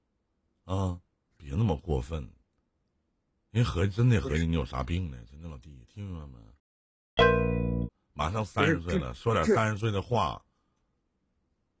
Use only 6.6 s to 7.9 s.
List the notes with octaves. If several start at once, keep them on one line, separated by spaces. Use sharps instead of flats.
A#1 A#4 B4 E5 C6 G6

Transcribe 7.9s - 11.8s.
马上三十岁了，说点三十岁的话。